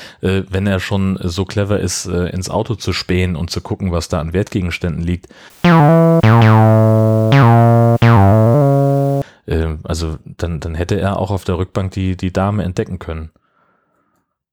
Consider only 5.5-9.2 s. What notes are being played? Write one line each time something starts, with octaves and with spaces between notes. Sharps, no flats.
F3
E3
D3
E3
A2
A#2
A2
C#3
A#2
A#2
G2
A2
A#2
D3
C#3